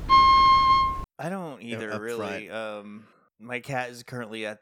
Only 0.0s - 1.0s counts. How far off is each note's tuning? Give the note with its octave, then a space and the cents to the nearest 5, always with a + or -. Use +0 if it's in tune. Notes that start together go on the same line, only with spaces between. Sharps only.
C6 +35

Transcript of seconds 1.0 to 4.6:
I don't either really. Um, my cat is currently at